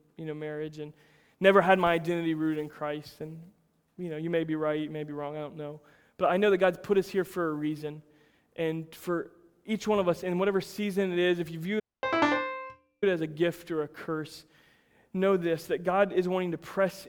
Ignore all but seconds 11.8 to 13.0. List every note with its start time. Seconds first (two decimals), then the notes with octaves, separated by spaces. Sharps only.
12.03 C5
12.13 E4
12.22 D4
12.32 C5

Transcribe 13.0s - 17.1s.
it as a gift or a curse, know this that God is wanting to press